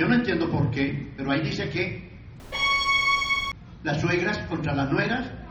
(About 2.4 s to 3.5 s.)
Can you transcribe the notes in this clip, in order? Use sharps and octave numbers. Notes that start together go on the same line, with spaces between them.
C#6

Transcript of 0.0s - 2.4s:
Yo no entiendo por qué, pero ahí dice que